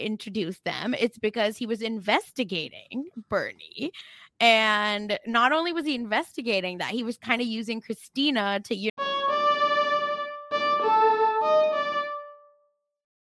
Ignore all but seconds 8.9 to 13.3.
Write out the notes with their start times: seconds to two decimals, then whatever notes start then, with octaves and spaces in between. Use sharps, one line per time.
8.99 C#5
9.30 D5
10.52 D5
10.82 A4
11.43 D#5
11.74 D5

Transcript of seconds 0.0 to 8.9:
introduce them. It's because he was investigating Bernie. And not only was he investigating that, he was kind of using Christina to, you